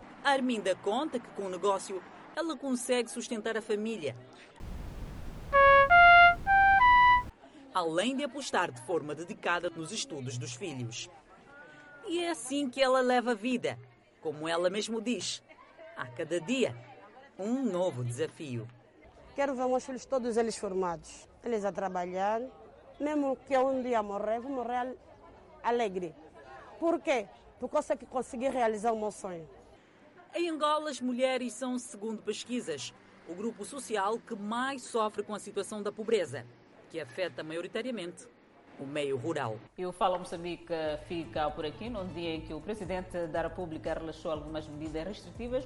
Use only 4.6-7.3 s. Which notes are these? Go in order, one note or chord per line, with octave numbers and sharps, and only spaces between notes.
C#5
F5
G5
B5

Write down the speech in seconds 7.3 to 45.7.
além de apostar de forma dedicada nos estudos dos filhos. E é assim que ela leva a vida, como ela mesmo diz, a cada dia um novo desafio. Quero ver meus filhos todos eles formados, eles a trabalhar, mesmo que eu um dia morrer, vou morrer alegre. Por quê? Porque eu sei que consegui realizar o meu sonho. Em Angola, as mulheres são, segundo pesquisas, o grupo social que mais sofre com a situação da pobreza, que afeta maioritariamente o meio rural. E o Fala Moçambique fica por aqui, num dia em que o Presidente da República relaxou algumas medidas restritivas